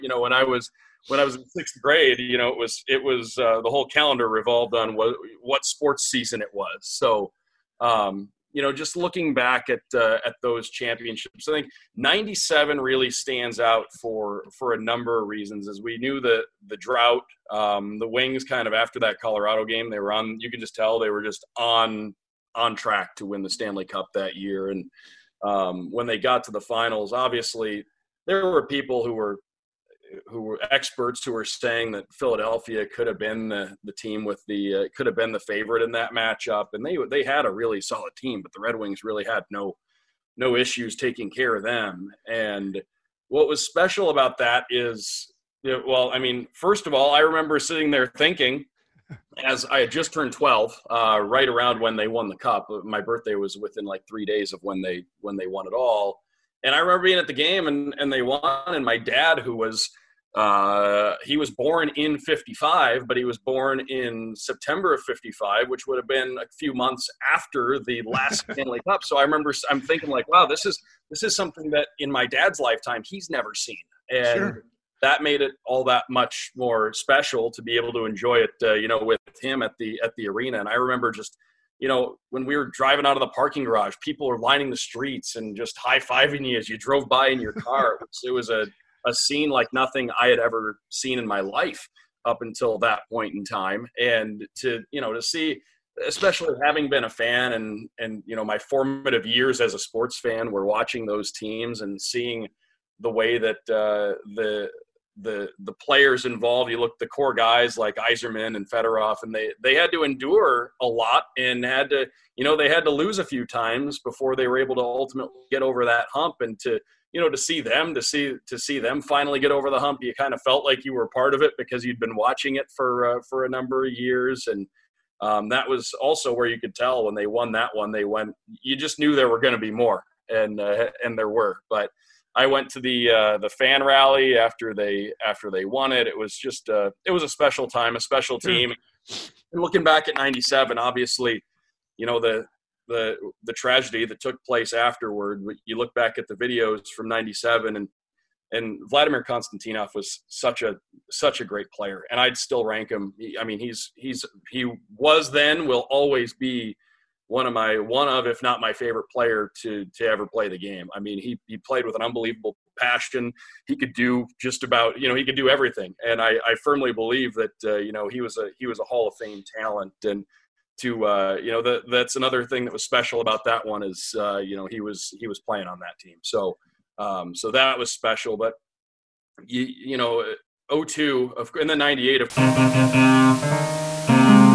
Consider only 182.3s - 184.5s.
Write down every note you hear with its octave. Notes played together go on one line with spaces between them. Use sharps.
C3 D#3
C3
C3
C3
D3
D#3
C3 A#3
G#3